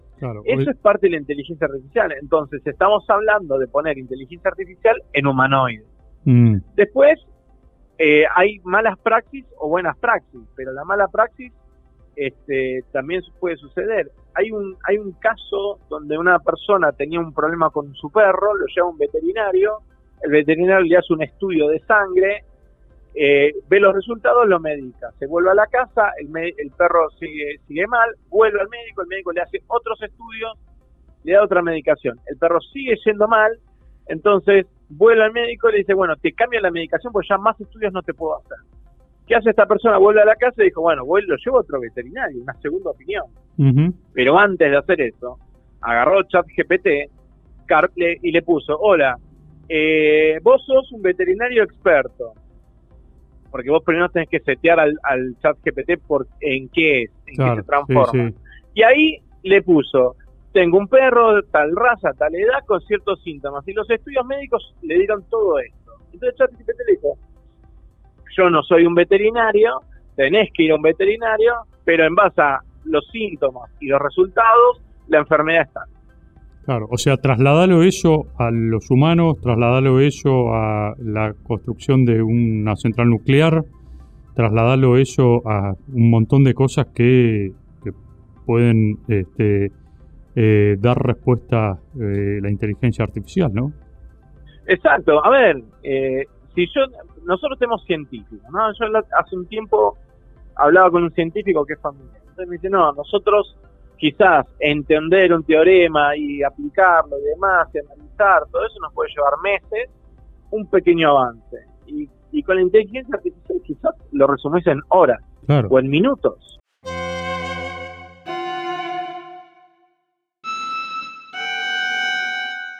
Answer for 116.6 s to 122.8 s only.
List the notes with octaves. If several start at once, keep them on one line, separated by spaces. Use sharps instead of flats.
F2 C5 F#5
F4 F#5
E6
F#5 G5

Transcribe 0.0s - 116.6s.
claro. Eso es parte de la inteligencia artificial. Entonces, estamos hablando de poner inteligencia artificial en humanoide. Mm, Después, eh, hay malas praxis o buenas praxis, pero la mala praxis este, también puede suceder. Hay un, hay un caso donde una persona tenía un problema con su perro, lo lleva a un veterinario, el veterinario le hace un estudio de sangre, eh, ve los resultados, lo medica, se vuelve a la casa, el, perro sigue, sigue mal, vuelve al médico, el médico le hace otros estudios, le da otra medicación, el perro sigue yendo mal, entonces vuelve al médico y le dice, bueno, te cambio la medicación porque ya más estudios no te puedo hacer. ¿Qué hace esta persona? Vuelve a la casa y dijo, bueno, voy, lo llevo a otro veterinario, una segunda opinión. Pero antes de hacer eso, agarró ChatGPT y le puso, hola, eh, vos sos un veterinario experto. Porque vos primero tenés que setear al, al ChatGPT por en qué es, en claro, qué se transforma. sí, sí. Y ahí le puso, tengo un perro de tal raza, tal edad, con ciertos síntomas. Y los estudios médicos le dieron todo esto. Entonces ChatGPT le dijo, yo no soy un veterinario, tenés que ir a un veterinario, pero en base a los síntomas y los resultados, la enfermedad está. Claro, o sea, trasladalo eso a los humanos, trasladalo eso a la construcción de una central nuclear, trasladalo eso a un montón de cosas que, que pueden este, eh, dar respuesta eh, la inteligencia artificial, ¿no? Exacto, a ver, eh, si yo, nosotros tenemos científicos, ¿no? Yo hace un tiempo hablaba con un científico que es familiar. Entonces me dice, no, nosotros quizás entender un teorema y aplicarlo y demás, y analizar, todo eso nos puede llevar meses, un pequeño avance. Y, y con la inteligencia artificial quizás lo resumís en horas Claro, o en minutos.